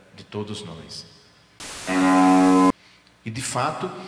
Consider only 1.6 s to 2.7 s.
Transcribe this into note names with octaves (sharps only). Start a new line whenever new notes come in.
F#2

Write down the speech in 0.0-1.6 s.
de todos nós.